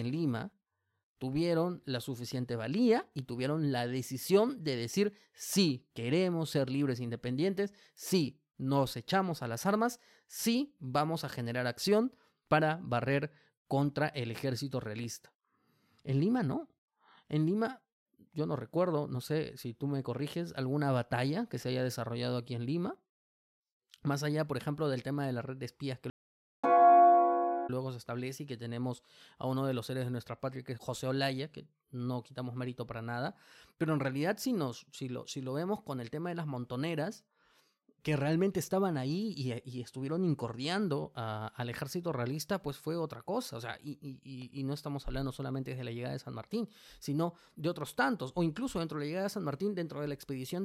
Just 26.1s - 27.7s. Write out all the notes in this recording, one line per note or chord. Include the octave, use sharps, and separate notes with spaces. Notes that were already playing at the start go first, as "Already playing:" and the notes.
C#4 F4 B4 C#6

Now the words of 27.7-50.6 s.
luego se establece y que tenemos a uno de los seres de nuestra patria, que es José Olaya, que no quitamos mérito para nada. Pero en realidad, si, nos, si, lo, si lo vemos con el tema de las montoneras, que realmente estaban ahí y, estuvieron incordiando al ejército realista, pues fue otra cosa. O sea, y, no estamos hablando solamente de la llegada de San Martín, sino de otros tantos. O incluso dentro de la llegada de San Martín, dentro de la expedición